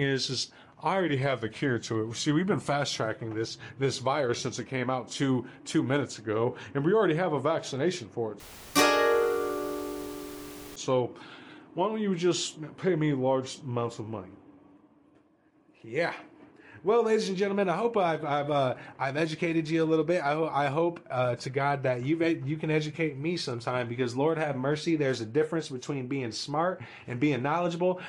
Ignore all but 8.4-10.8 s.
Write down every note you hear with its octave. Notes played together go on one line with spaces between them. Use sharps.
D4 F#4 G#4 A#4 D#5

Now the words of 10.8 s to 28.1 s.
So, why don't you just pay me large amounts of money?" Yeah, well, ladies and gentlemen, I hope I've I've uh, I've educated you a little bit. I, I hope uh, to God that you you can educate me sometime because Lord have mercy. There's a difference between being smart and being knowledgeable.